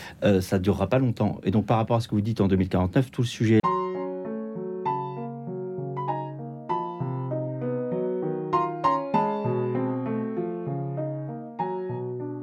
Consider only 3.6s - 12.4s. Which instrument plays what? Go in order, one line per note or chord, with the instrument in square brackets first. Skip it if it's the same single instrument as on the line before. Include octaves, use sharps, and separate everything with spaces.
[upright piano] F#3 A#5 C6
C#4
A3
F#3
C#3 A5 B5
A#3
F#3
C#3
B5
D#4 G#5 A#5
A#3
F3 A5 B5
C3
D#4
B3
F#3
D#3
F4 A#5 C6
C#4 A#5 C6
G#3 A5 B5
B2
C4
A3
F3
C#3
D#4
A#3
F#3 G#5 A#5
B2
D4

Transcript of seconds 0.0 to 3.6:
ça ne durera pas longtemps. Et donc par rapport à ce que vous dites en 2049, tout le sujet est